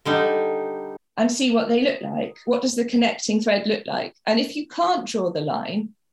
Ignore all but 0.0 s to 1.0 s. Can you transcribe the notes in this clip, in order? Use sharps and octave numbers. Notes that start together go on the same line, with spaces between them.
D3 G3 D#4